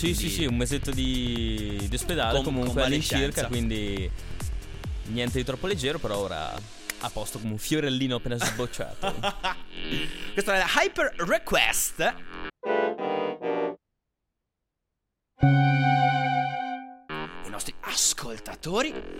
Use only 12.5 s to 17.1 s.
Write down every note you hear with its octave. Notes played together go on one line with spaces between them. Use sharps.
D2 G3 A3 F4 G#4 B4
D3 D#3 G3 A#3 B3
F#2 B2 F3 D4 G4 A#4
C#3 C4 F#5 G5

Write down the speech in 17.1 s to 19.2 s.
I nostri ascoltatori.